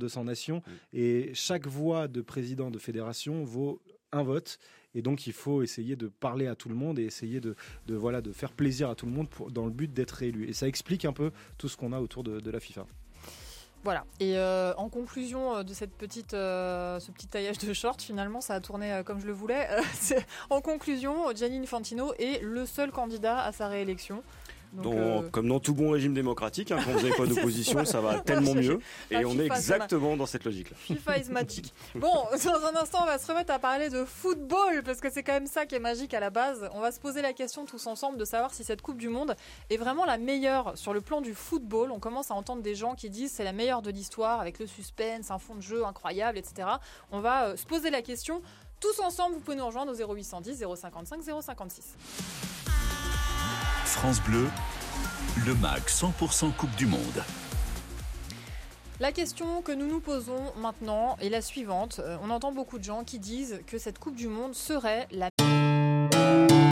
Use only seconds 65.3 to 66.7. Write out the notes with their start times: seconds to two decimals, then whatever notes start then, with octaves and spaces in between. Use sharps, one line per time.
65.39 D3
66.12 C#3 E3
66.49 D3